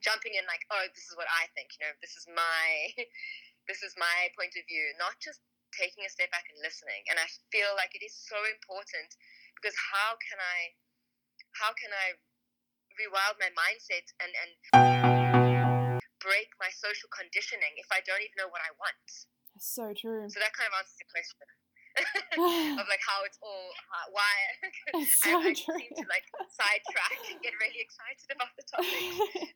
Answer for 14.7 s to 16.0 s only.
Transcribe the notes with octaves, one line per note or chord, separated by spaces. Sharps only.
B2 G5
B2
B2
B2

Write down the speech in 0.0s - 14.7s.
Jumping in like, oh, this is what I think. You know, this is my this is my point of view. Not just taking a step back and listening. And I feel like it is so important because how can I how can I rewild my mindset and, and